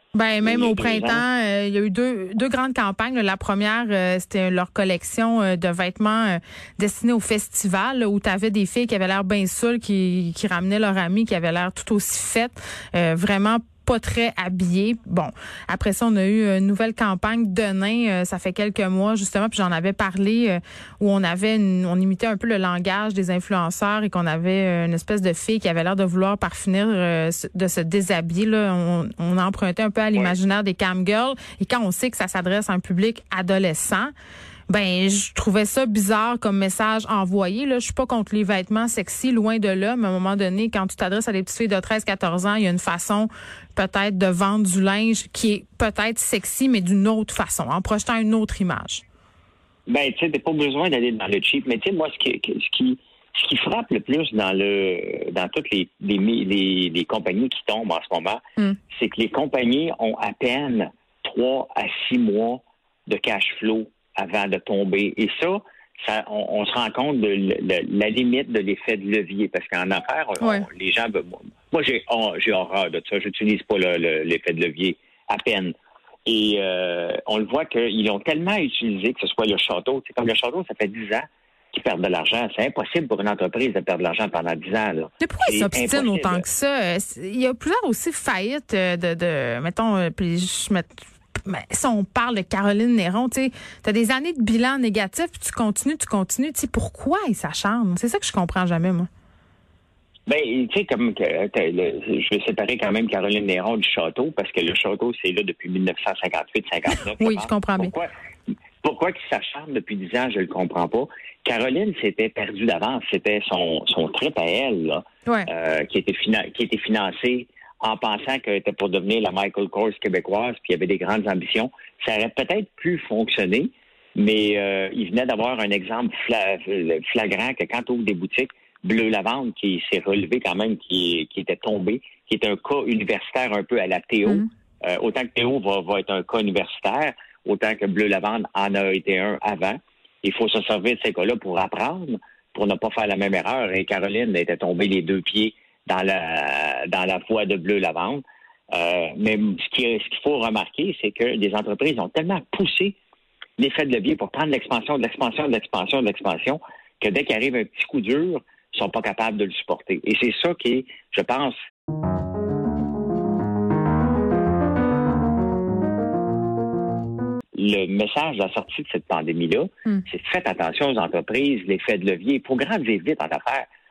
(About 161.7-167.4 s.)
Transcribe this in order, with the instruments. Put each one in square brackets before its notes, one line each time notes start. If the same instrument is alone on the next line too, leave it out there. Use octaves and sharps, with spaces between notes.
[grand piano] D#3
F#2
F#2
G#3
D3
D2
D2
G#3
F3
G#2
G#2
G#3
D#3
D#2
B3
G#3
F3
F2
D4
B3
D3
D#2
A#3
F#3
F#3
G#2
D#4
A#3
F3
A#2
F4
A#3
F3
A#2
A#2
B3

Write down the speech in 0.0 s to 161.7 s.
Ben, même au printemps, euh, il y a eu deux, deux grandes campagnes. La première, euh, c'était leur collection euh, de vêtements destinés au festival, où tu avais des filles qui avaient l'air bien seules, qui, qui ramenaient leur ami, qui avaient l'air tout aussi faites. vraiment pas très habillés. Bon, après ça, on a eu une nouvelle campagne de nains, euh, ça fait quelques mois justement, puis j'en avais parlé euh, où on avait on imitait un peu le langage des influenceurs et qu'on avait euh, une espèce de fille qui avait l'air de vouloir par finir de se déshabiller là, on, on empruntait un peu à l'imaginaire des cam girls et quand on sait que ça s'adresse à un public adolescent, ben, je trouvais ça bizarre comme message envoyé. Là, je suis pas contre les vêtements sexy, loin de là. Mais à un moment donné, quand tu t'adresses à des petites filles de 13-14 ans, il y a une façon peut-être de vendre du linge qui est peut-être sexy, mais d'une autre façon, en projetant une autre image. Ben, tu sais, t'as pas besoin d'aller dans le cheap. Mais tu sais, moi, ce qui, ce qui, ce qui frappe le plus dans le, dans toutes les, les, les, compagnies qui tombent en ce moment, hmm. c'est que les compagnies ont à peine trois à six mois de cash flow avant de tomber. Et ça, ça on, se rend compte de la limite de l'effet de levier. Parce qu'en affaires, les gens... Moi, j'ai j'ai horreur de ça. J'utilise pas l'effet de levier à peine. Et euh, on le voit qu'ils l'ont tellement utilisé, que ce soit le château. C'est comme le château, ça fait 10 ans qu'ils perdent de l'argent. C'est impossible pour une entreprise de perdre de l'argent pendant 10 ans. Là. Mais pourquoi ils s'obstinent autant que ça? Il y a plusieurs aussi faillites de, de mettons, euh, puis je mets mais si on parle de Caroline Néron, tu as des années de bilan négatif, puis tu continues, tu continues. Tu sais, pourquoi ils s'acharnent? C'est ça que je comprends jamais, moi. Ben, tu sais, comme que, je vais séparer quand même Caroline Néron du château, parce que le château, c'est là depuis 1958-59. oui, je comprends bien. Pourquoi qu'il s'acharne depuis 10 ans, je le comprends pas. Caroline s'était perdue d'avance. C'était son, son trip à elle, là, ouais. euh, qui, était qui était financé en pensant qu'elle était pour devenir la Michael Kors québécoise, puis il y avait des grandes ambitions. Ça aurait peut-être pu fonctionner, mais euh, il venait d'avoir un exemple flagrant que quand on ouvre des boutiques, Bleu Lavande qui s'est relevé quand même, qui, qui était tombé, qui est un cas universitaire un peu à la Théo. Mm. Euh, autant que Théo va, va être un cas universitaire, autant que Bleu Lavande en a été un avant. Il faut se servir de ces cas-là pour apprendre, pour ne pas faire la même erreur. Et Caroline était tombée les deux pieds dans la dans la foi de Bleu Lavande. Euh, mais ce qu'il ce qu'il faut remarquer, c'est que les entreprises ont tellement poussé l'effet de levier pour prendre l'expansion, de l'expansion, de l'expansion, de l'expansion, que dès qu'il arrive un petit coup dur, sont pas capables de le supporter. Et c'est ça qui est, je pense,